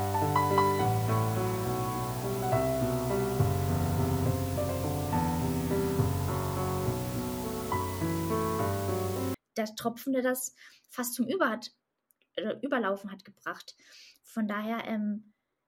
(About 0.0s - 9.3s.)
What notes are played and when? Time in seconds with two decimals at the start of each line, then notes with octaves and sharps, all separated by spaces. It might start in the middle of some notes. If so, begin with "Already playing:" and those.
Already playing: G2 F#5
0.14 A5
0.21 D3
0.36 B5
0.50 G3
0.58 B5
0.79 A1 F#5
1.08 A2
1.36 F#3
1.66 B1
1.94 B2
2.23 G3
2.42 F#5
2.52 C2 E5
2.81 B2
3.10 G3
3.39 F#1
3.68 E2
3.96 C3
4.25 F#1 C5
4.55 F#2 D5
4.69 C5
4.84 D3
5.12 E2 A5
5.41 C3
5.70 G3
5.99 F#1
6.28 F#2
6.56 F#3
6.85 B1
7.15 B2
7.43 A3
7.72 F#2 B5
8.01 E3
8.30 A3
8.59 G2
8.88 F#3
9.16 C4